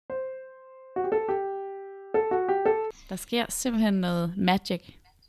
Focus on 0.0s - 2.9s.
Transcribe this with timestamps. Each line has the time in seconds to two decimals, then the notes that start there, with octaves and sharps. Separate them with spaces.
0.10 C5
0.96 F#4
1.04 G4
1.12 A4
1.28 G4
2.14 A4
2.31 F#4
2.48 G4
2.66 A4